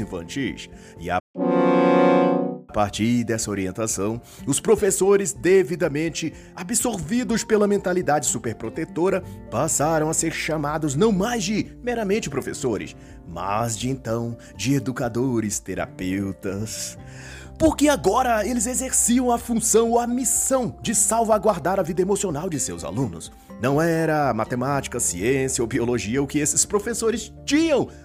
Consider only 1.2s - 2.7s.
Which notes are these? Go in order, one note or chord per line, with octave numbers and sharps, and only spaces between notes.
D#3 F3 F#3 B3 C#4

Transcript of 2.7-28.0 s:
partir dessa orientação, os professores devidamente absorvidos pela mentalidade superprotetora passaram a ser chamados não mais de meramente professores, mas de então de educadores terapeutas. porque agora eles exerciam a função ou a missão de salvaguardar a vida emocional de seus alunos. Não era matemática, ciência ou biologia o que esses professores tinham